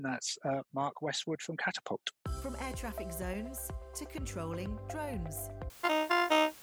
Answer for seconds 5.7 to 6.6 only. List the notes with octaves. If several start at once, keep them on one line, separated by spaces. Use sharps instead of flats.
F4
D#4
F4
D#4